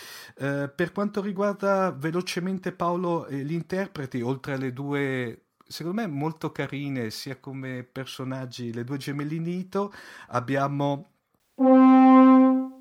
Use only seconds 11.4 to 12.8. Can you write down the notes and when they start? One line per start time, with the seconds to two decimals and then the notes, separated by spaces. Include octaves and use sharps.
11.61 C4